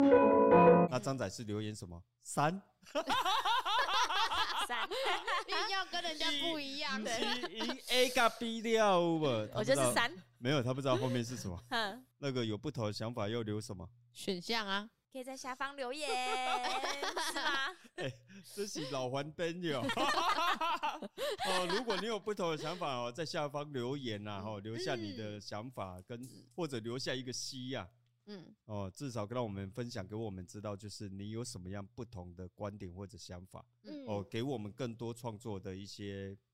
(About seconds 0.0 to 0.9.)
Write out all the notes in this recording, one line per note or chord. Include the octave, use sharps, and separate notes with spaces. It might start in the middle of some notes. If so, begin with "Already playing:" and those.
Already playing: C#4
B4
A3
B4
F3 B4
B4